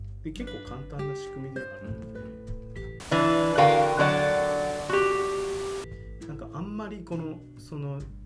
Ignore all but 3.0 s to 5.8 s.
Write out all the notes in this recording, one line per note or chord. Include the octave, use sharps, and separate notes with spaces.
E3 D4
D3 F#4 A#4 F5 G5
D3 F#3 D5 F#5
F#4 G4